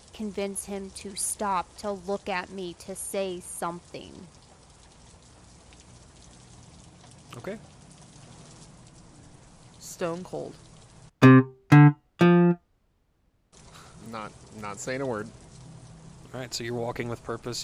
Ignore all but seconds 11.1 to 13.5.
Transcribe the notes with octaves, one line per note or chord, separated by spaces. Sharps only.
C3
D3
F3